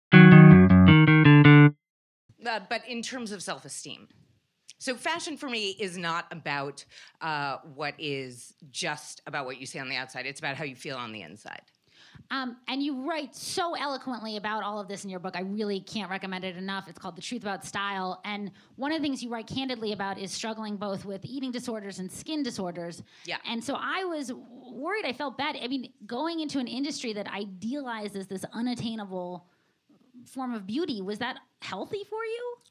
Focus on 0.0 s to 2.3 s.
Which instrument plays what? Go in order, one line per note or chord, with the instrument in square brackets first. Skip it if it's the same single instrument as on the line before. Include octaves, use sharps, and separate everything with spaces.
[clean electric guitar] D#3 F#3
D#3
F#2
F#2
D#3
D#3
D3
D3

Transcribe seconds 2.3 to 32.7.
uh, but in terms of self esteem. So, fashion for me is not about uh, what is just about what you see on the outside. It's about how you feel on the inside. Um, and you write so eloquently about all of this in your book. I really can't recommend it enough. It's called The Truth About Style. And one of the things you write candidly about is struggling both with eating disorders and skin disorders. Yeah. And so I was worried. I felt bad. I mean, going into an industry that idealizes this unattainable form of beauty, was that healthy for you?